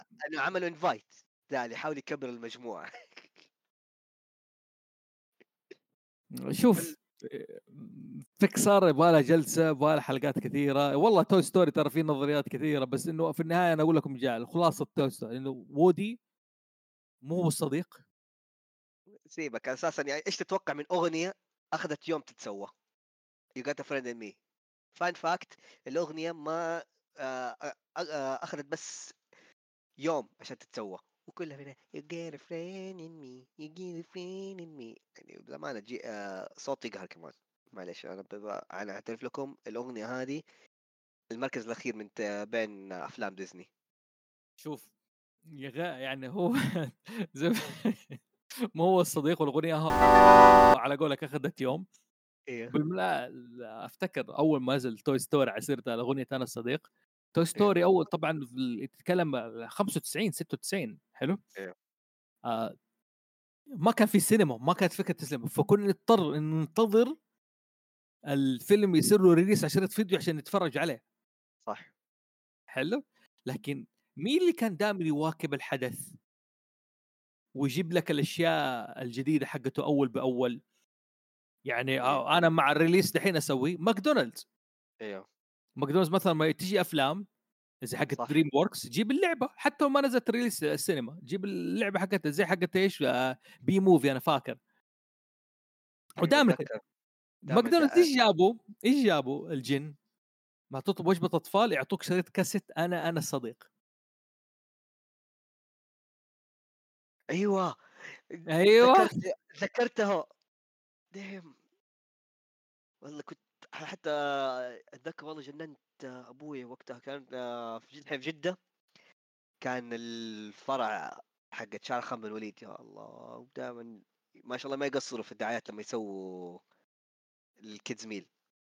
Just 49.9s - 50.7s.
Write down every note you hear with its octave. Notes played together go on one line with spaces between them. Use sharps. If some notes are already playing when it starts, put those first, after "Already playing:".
Already playing: G3 B3 D4 F#4
E5
D5
B4